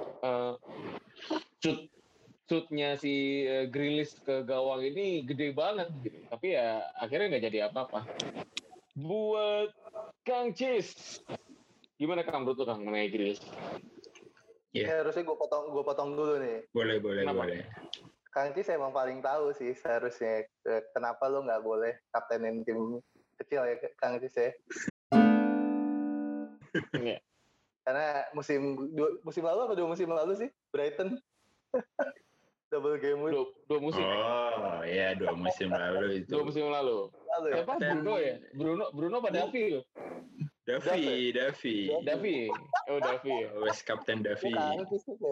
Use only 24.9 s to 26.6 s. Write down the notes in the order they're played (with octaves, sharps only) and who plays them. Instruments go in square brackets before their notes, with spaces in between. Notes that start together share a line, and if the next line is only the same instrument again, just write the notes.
[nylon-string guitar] A3 B3 D4 D5 F5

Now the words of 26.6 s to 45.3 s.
Iya. Karena musim dua, musim lalu atau dua musim lalu sih Brighton double game week. Dua, dua musim. Oh, iya dua musim lalu itu. Dua musim lalu. lalu ya? Siapa Bruno ya? Bruno Bruno pada Davi loh. Davi, Davi. Davi. Oh, Davi. Wes Kapten Davi.